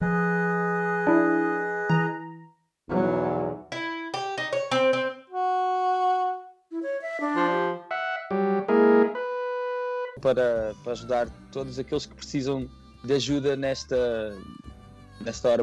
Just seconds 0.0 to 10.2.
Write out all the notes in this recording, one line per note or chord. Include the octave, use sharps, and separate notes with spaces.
F3 G#4 B4 D#5
D4 E4
E3 A#5
B1 E2 F#3
E4
G4
D#4
C#5
C4
C4
F#4
E4
C#5
E5
D4
F3
G4
E5 F#5
F#3 G3 G4
G#3 A#3 E4 G#4 A#4
B4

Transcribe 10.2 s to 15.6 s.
para, para ajudar todos aqueles que precisam de ajuda nesta, nesta hora